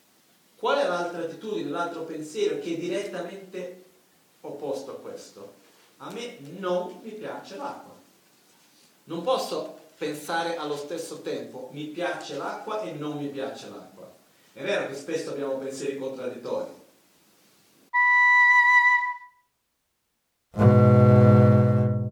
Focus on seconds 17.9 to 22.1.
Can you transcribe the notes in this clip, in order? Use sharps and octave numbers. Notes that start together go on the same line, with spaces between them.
B5
G#2 B2